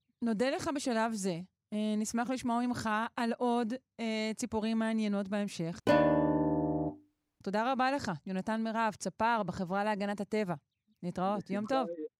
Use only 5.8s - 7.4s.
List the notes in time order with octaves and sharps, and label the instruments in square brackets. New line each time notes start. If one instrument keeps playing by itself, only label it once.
[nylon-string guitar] D#2 D4 B4